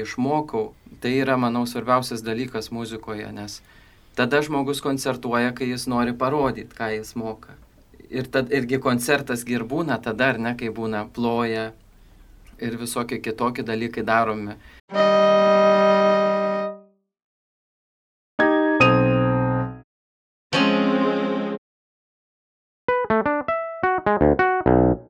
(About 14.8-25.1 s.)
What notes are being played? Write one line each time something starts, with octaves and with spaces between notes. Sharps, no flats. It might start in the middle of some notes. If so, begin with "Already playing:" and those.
G3 D#5
D#4 G4 G#6
B1 C4 D#6 D#7 F7
F3 G#3 C4 C#4 G#5
B4
A3
D4
E5
F#4
G#3
D2
F#4
B1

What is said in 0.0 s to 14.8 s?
išmokau, tai yra, manau, svarbiausias dalykas muzikoje, nes tada žmogus koncertuoja, kai jis nori parodyti, ką jis moka. Ir tad irgi koncertas ir būna tada, ar ne, kai būna ploja, ir visokie kitokie dalykai daromi,